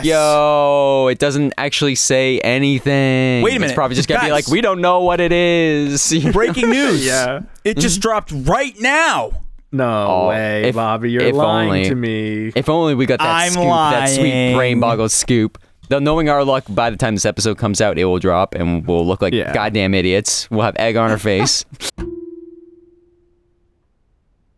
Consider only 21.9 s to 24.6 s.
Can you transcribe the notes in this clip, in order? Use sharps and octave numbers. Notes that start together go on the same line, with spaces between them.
E4 F4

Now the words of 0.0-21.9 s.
be like, "Yo, it doesn't actually say anything." Wait a minute, It's minute. probably just gonna be like, "We don't know what it is." Breaking news. Yeah. It just dropped right now. No Oh, way, if- Bobby. You're if lying only. to me. If only we got that I'm scoop, that sweet brain boggled scoop. Though knowing our luck, by the time this episode comes out, it will drop, and we'll look like Yeah. goddamn idiots. We'll have egg on our face.